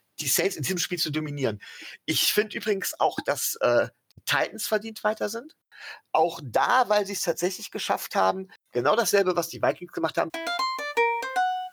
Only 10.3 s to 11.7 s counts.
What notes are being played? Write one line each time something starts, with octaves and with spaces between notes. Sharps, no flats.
E4
F5
C6
D5
A#4
C5
F#5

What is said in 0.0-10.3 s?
die Saints in diesem Spiel zu dominieren. Ich finde übrigens auch, dass äh, Titans verdient weiter sind. Auch da, weil sie es tatsächlich geschafft haben, genau dasselbe, was die Vikings gemacht haben,